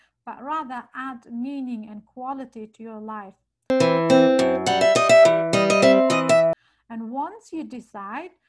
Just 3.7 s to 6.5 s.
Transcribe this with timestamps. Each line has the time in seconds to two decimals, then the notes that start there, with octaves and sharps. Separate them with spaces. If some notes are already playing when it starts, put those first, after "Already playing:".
Already playing: C4
3.80 E3
4.10 C4
4.39 F#2
4.66 G3 F#5
4.81 E5
4.95 G3 D#5
5.09 E5
5.25 E3
5.53 G3 D#5
5.70 D#5
5.82 C4 E5
6.10 E3 D#5
6.29 E5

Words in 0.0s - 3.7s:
but rather add meaning and quality to your life.